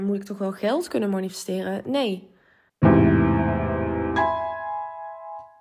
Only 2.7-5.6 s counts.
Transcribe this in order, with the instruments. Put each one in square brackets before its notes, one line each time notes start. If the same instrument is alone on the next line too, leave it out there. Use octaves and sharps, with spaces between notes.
[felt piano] A1 E2 G#2 C3 E3
E5 G#5 B5 C6 G#6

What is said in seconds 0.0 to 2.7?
Moet ik toch wel geld kunnen manifesteren? Nee.